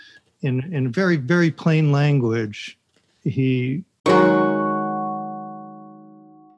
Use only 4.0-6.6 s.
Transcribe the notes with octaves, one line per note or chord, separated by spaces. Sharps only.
D#3 F#3 G#3 F#4 C#6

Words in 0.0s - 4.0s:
in, in very, very plain language, he